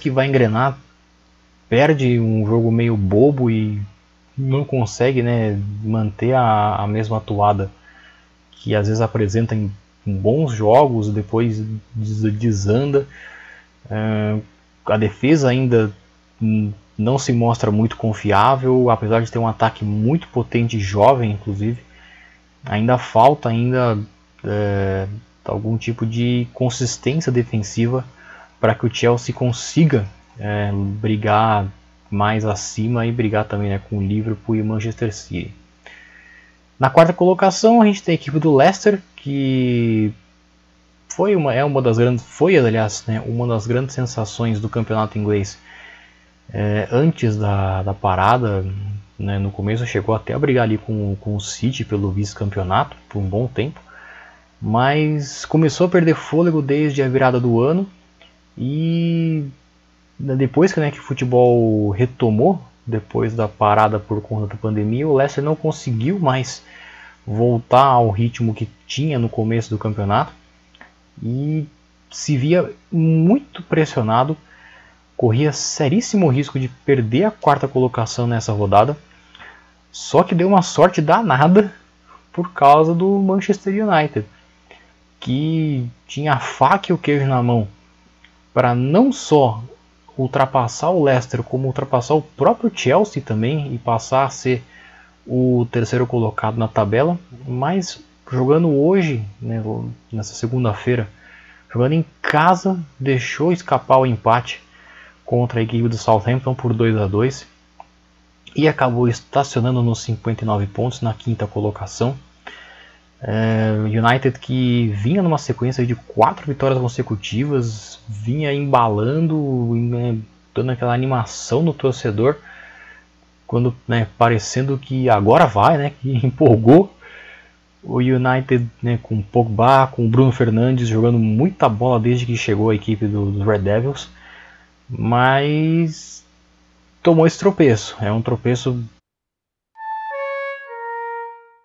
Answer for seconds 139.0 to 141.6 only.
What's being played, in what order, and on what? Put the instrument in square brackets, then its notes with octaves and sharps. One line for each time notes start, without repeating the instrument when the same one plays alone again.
[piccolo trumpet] A5
C#5
A#4